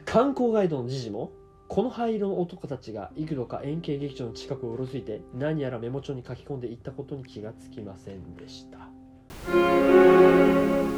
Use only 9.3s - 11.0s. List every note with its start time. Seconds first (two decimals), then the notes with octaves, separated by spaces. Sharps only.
9.46 F3 G#3 C#4 F4
9.88 F#4